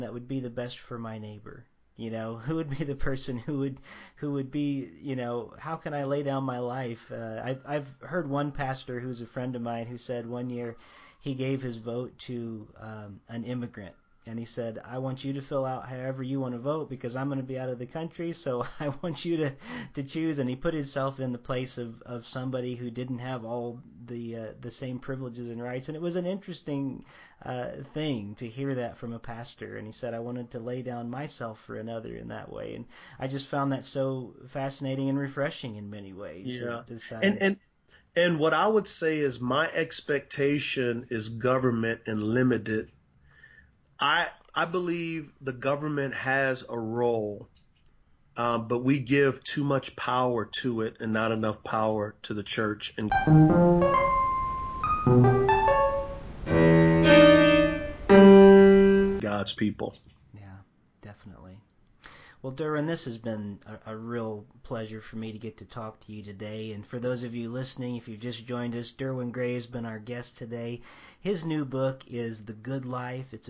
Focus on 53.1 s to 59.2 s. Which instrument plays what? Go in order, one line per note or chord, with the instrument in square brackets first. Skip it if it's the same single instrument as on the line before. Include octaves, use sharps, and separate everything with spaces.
[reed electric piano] G5
D#3
F3
C#5
C6
D#6
B2
G4
A5
C#5
[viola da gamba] E2
D4 D#4
[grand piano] G3